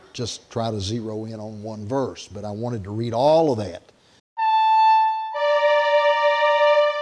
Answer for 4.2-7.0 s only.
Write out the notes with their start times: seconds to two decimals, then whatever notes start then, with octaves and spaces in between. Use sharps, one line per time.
4.38 A5
5.33 D5 A#5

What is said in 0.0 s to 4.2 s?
just try to zero in on one verse. But I wanted to read all of that